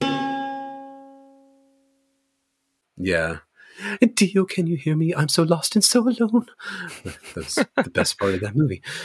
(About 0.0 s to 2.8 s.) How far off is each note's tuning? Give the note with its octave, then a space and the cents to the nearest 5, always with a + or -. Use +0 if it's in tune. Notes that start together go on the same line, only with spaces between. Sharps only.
C#4 -30